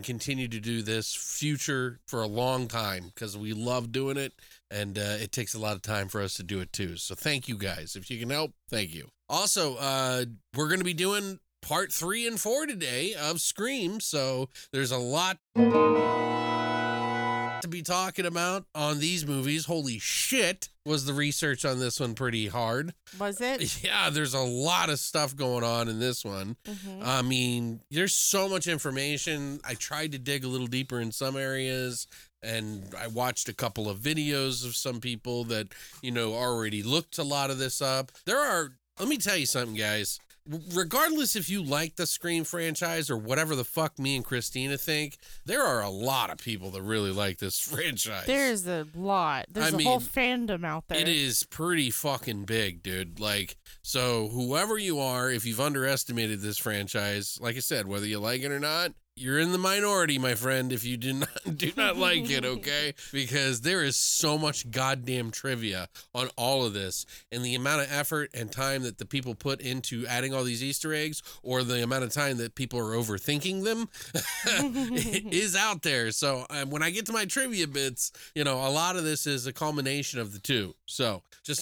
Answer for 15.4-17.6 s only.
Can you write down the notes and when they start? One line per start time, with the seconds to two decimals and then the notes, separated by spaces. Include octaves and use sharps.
15.55 A#3 B3 D#5
15.70 F2 G#3 D#4 A#4
15.94 A#2 B4 E5 F#5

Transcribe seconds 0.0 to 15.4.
continue to do this future for a long time because we love doing it and uh, it takes a lot of time for us to do it too. So thank you guys. If you can help, thank you. Also, uh, we're going to be doing part three and four today of Scream. So there's a lot